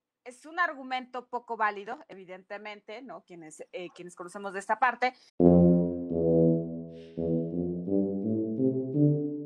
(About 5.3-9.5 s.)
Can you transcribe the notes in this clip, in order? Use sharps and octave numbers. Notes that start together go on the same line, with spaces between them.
F2
E2
E2
F2
G2
A2
C3
D3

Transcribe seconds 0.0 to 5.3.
es un argumento poco válido, evidentemente, ¿no? Quienes, eh, quienes conocemos de esta parte.